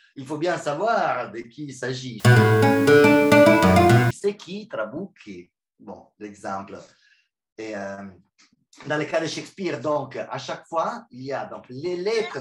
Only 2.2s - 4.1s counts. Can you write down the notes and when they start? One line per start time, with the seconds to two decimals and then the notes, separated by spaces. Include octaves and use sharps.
2.25 B2
2.36 A2
2.62 C#4
2.87 D3
3.04 D4
3.32 D4
3.46 E4
3.63 F#2
3.76 F4
3.89 B2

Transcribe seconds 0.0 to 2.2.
Il faut bien savoir de qui il s'agit.